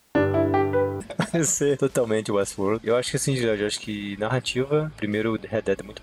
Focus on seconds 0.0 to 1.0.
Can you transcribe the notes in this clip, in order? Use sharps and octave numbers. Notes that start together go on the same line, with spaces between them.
G2 D3 G3 D4
E4
G4
B4